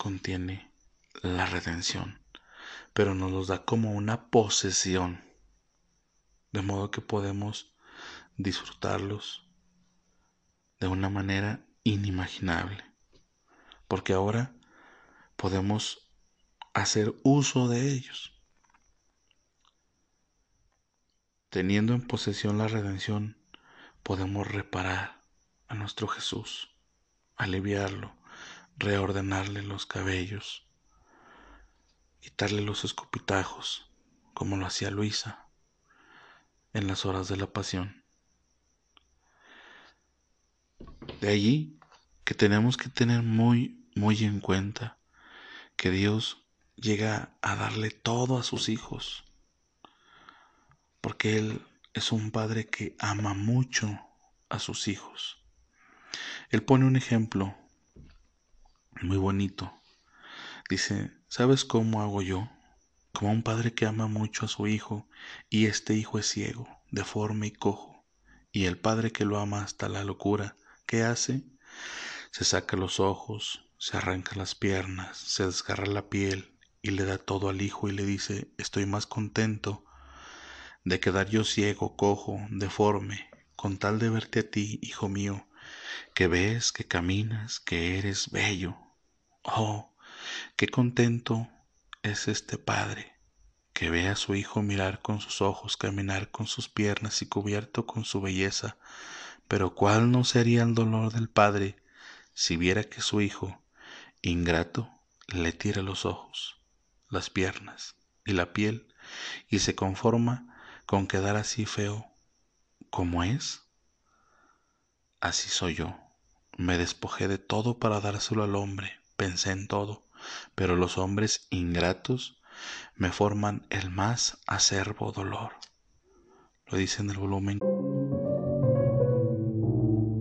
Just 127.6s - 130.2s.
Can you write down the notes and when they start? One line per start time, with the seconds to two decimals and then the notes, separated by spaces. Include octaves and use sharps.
127.61 G3 C5
127.79 C#3
127.95 C#3
128.12 F#2 C#5
128.25 D5
128.28 F#2
128.37 D5
128.45 F#1
128.62 A#2 C5
128.75 C#5
128.80 C2
128.87 C#5
128.95 A#2 B4
129.13 A2
129.29 A2
129.47 A2
129.62 B1
129.79 A2
129.97 A2